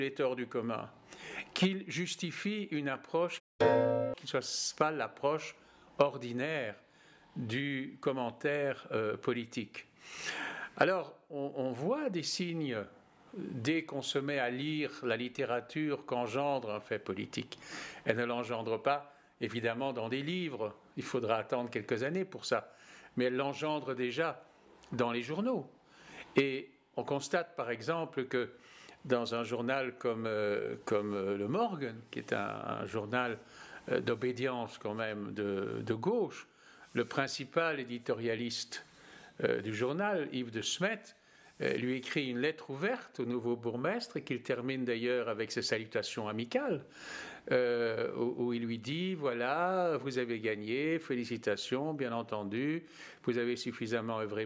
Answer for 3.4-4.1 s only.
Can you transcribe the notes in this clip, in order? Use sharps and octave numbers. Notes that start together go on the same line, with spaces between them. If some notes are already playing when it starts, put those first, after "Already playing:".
A#2 A#3 C4